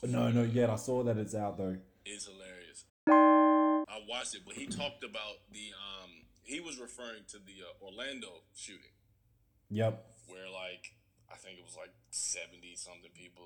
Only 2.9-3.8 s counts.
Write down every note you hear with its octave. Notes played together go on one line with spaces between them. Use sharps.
D#4 D5 G5 C6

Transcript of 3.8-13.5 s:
I watched it, but he talked about the. um He was referring to the uh, Orlando shooting yep where like I think it was like seventy something people.